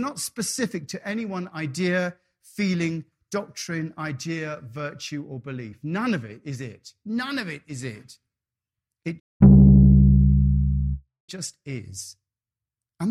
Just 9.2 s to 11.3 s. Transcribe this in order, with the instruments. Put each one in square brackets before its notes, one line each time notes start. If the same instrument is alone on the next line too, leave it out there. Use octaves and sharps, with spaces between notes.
[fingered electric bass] C#2 C#3 G3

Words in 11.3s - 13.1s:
just is. And